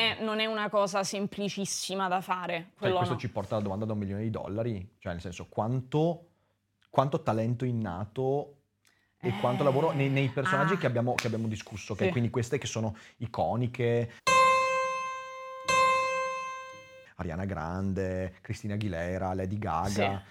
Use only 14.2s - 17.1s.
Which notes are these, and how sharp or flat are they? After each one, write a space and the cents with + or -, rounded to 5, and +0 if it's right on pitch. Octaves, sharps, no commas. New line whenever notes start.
C5 +0
C5 +0